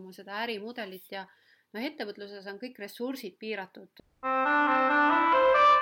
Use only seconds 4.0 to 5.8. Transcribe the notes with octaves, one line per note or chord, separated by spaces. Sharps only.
C4
D4
C4
D4
E4
C5
D5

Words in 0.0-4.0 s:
oma seda ärimudelit ja noh, ettevõtluses on kõik ressursid piiratud,